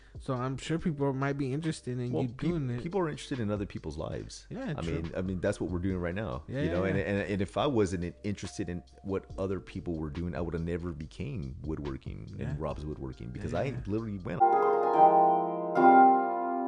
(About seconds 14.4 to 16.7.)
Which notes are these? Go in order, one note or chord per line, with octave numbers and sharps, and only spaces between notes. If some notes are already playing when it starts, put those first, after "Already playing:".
Already playing: G3 A#3 F4
G#4
C5
A#5
G#5
F3 G#3 E4 G5
G3 C4 F4 F5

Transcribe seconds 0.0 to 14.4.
so. I'm sure people might be interested in Well, you pe- doing it. people are interested in other people's lives. Yeah, I true. mean, I mean that's what we're doing right now. Yeah, you know, yeah, and, and and if I wasn't interested in what other people were doing, I would have never became woodworking and Rob's woodworking because I literally went